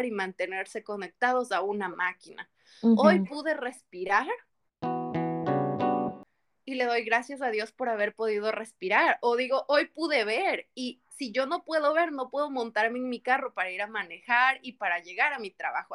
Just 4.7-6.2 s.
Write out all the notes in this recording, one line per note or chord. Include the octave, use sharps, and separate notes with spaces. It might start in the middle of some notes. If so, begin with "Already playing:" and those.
E3 B3 F#4
E3 B3 F#4
C#3 G3 B3 D4 F#4
C#3 G3 B3 D4 F#4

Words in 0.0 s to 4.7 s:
y mantenerse conectados a una máquina. Hoy pude respirar